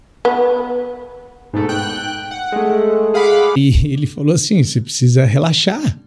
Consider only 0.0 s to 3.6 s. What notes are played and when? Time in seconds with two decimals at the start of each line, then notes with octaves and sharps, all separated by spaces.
0.25 B3
1.53 G#2 B2 A3
1.69 G5 F#6
2.31 F#5
2.52 G#3 A3
3.14 G#4 F5 F#5 B5 D6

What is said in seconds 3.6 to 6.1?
E ele falou assim, você precisa relaxar.